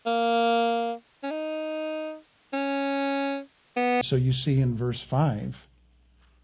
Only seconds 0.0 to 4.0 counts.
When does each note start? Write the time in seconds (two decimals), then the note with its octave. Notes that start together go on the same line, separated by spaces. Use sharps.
0.06 A#3
1.23 C#4
1.31 D#4
2.53 C#4
3.77 B3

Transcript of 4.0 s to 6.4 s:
so you see in verse 5